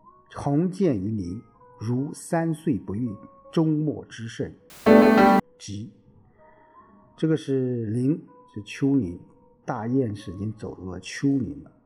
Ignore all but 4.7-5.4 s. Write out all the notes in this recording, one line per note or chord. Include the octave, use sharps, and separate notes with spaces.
G3 A3 B3 D4 A4
A3
G3